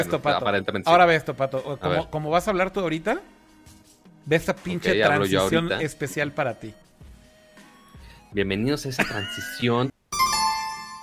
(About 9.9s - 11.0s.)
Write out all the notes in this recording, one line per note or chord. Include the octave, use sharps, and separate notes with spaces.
D6
C6
D6
A5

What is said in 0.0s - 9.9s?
esto, Pato. aparentemente sí. Ahora ve esto, Pato. Como, como vas a hablar tú ahorita, ve esta pinche transición especial para ti. Bienvenidos a esa transición